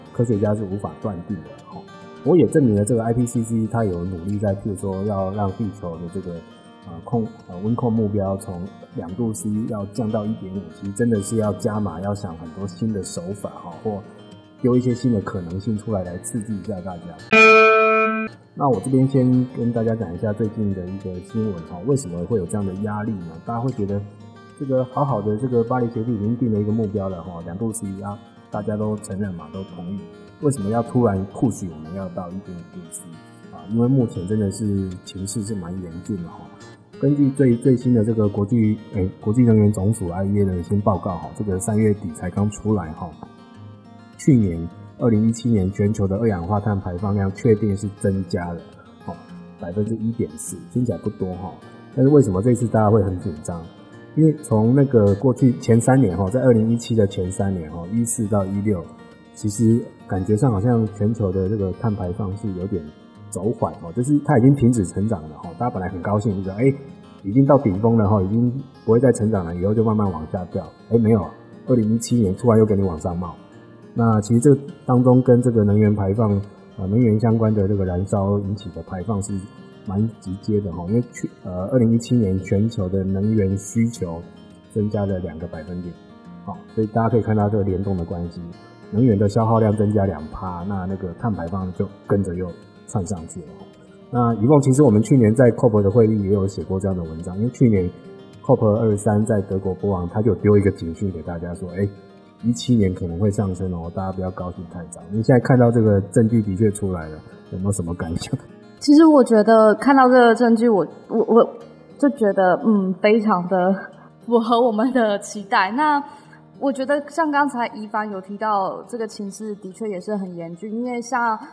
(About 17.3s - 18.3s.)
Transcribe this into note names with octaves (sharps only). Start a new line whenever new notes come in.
A3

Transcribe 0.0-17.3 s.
科学家是无法断定的 我也证明了这个 IPCC 它有努力在，譬如说要让地球的这个。啊，控呃温控目标从 两度 C 要降到一点五，其实真的是要加码，要想很多新的手法哈，或 丢一些新的可能性出来，来刺激一下大家。